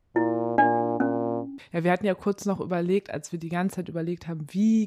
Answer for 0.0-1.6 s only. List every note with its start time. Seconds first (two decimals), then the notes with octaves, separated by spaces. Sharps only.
0.16 A#2 E4
0.58 A#2 D4
1.00 A#2 C#4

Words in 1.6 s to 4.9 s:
Ja, wir hatten ja kurz noch überlegt, als wir die ganze Zeit überlegt haben, wie